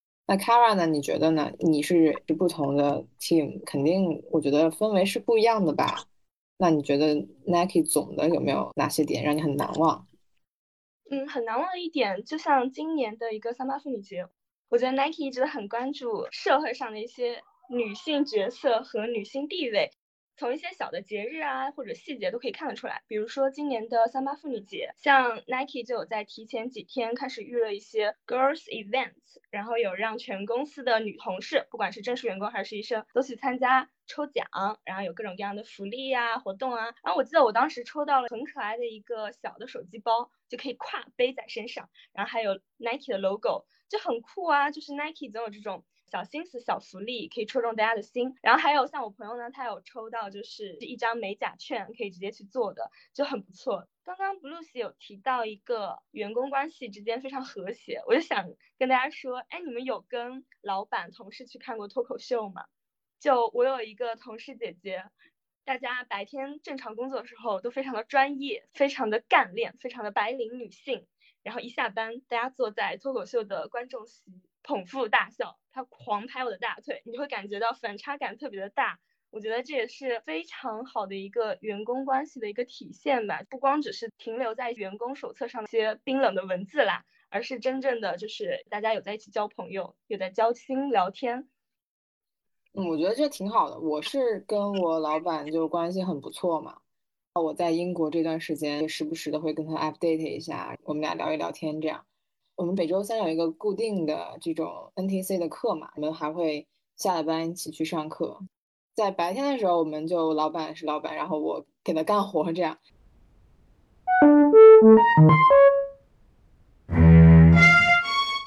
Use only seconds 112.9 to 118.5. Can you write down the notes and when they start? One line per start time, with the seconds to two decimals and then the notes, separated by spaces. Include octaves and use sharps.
114.07 F#5
114.22 D4
114.53 A4
114.82 A3
114.97 A#5
115.17 D#3
115.29 C6
115.50 C#5
116.93 E2
117.56 F5
118.05 C#6